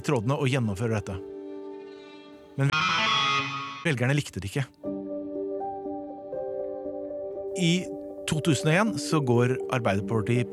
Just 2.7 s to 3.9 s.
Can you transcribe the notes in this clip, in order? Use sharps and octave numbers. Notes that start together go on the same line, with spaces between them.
D#3
F#3
E3
A3
C#3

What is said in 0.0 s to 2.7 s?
trådene og gjennomfører dette. Men